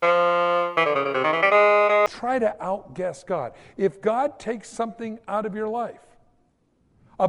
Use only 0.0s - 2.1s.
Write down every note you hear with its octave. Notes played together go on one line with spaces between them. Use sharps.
F3
E3
D3
C#3
C#3
C3
D#3
E3
G3
G#3
G#3